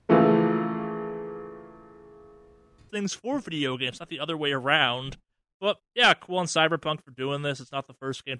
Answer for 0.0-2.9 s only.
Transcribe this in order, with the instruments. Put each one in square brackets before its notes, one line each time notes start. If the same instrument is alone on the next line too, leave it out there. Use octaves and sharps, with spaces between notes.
[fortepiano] A#2 C#3 E3 F3 A3 A#3